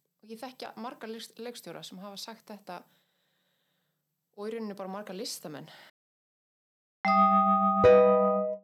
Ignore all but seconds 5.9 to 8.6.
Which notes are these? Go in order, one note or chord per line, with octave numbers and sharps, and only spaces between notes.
G3 E5 D#6
B4 D#5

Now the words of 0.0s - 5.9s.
og ég þekkja marga leik- leikstjóra sem hafa sagt þetta og í rauninni bara marga listamenn